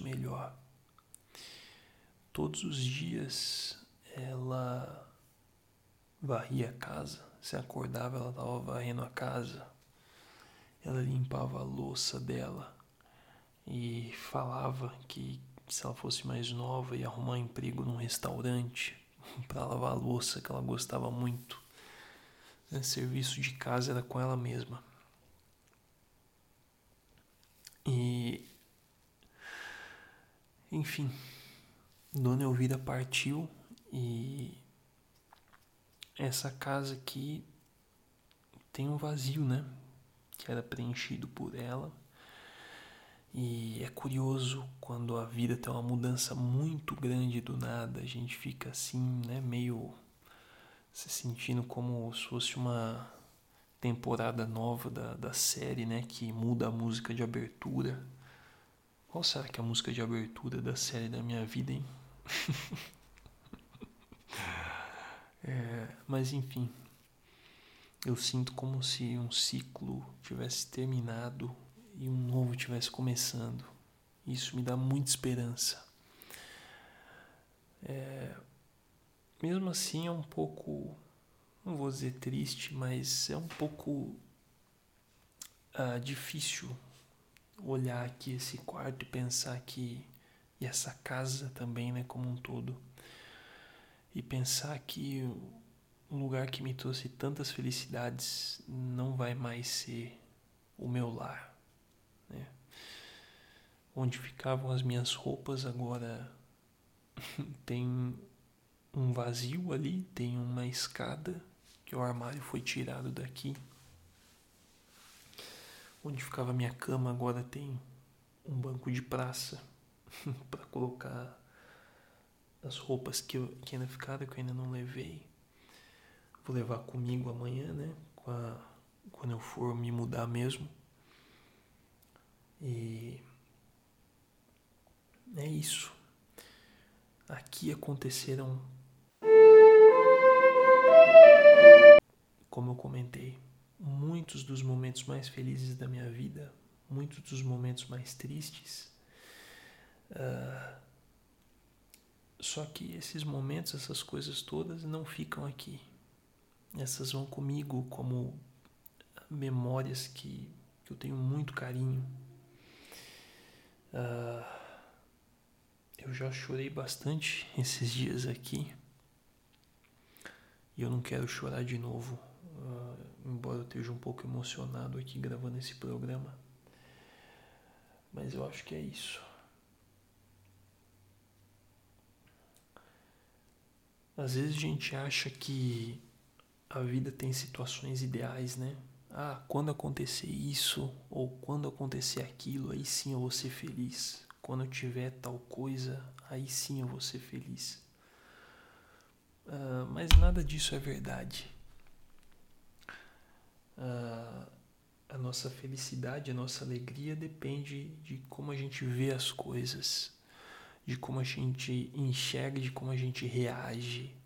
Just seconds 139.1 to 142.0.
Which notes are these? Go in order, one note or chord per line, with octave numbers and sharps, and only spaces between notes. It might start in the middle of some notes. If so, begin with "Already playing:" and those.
A4
C5
C5
E5
D5
D5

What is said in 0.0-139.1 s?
melhor. Todos os dias ela varria a casa, se acordava ela estava varrendo a casa, ela limpava a louça dela e falava que se ela fosse mais nova ia arrumar um emprego num restaurante para lavar a louça que ela gostava muito. O serviço de casa era com ela mesma. E enfim, Dona Elvira partiu e essa casa aqui tem um vazio, né? Que era preenchido por ela. E é curioso quando a vida tem uma mudança muito grande do nada, a gente fica assim, né, meio se sentindo como se fosse uma temporada nova da, da série, né, que muda a música de abertura. Qual será que é a música de abertura da série da minha vida, hein? é, mas enfim, eu sinto como se um ciclo tivesse terminado e um novo estivesse começando. Isso me dá muita esperança. É, mesmo assim é um pouco não vou dizer triste, mas é um pouco uh, difícil olhar aqui esse quarto e pensar que e essa casa também, né, como um todo, e pensar que um lugar que me trouxe tantas felicidades não vai mais ser o meu lar, né? Onde ficavam as minhas roupas agora tem um vazio ali, tem uma escada que o armário foi tirado daqui. Onde ficava minha cama agora tem um banco de praça para colocar as roupas que, eu, que ainda ficaram, que eu ainda não levei. Vou levar comigo amanhã, né? A, quando eu for me mudar mesmo. E é isso. Aqui aconteceram,